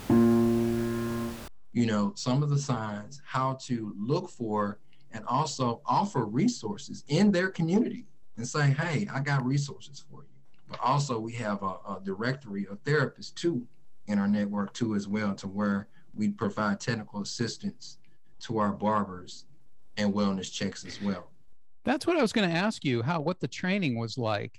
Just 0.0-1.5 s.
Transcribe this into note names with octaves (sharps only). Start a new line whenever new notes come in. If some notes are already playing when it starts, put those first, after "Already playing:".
A#2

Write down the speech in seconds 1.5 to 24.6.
you know, some of the signs, how to look for, and also offer resources in their community and say, hey, I got resources for you. But also, we have a, a directory of therapists too in our network too, as well, to where we provide technical assistance to our barbers and wellness checks as well. That's what I was going to ask you. How what the training was like?